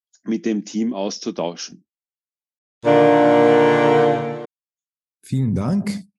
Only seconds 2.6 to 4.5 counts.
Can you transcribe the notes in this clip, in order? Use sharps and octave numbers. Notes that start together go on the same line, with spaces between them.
A#2 D3 D#3 A#3 D4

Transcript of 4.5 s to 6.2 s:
Vielen Dank.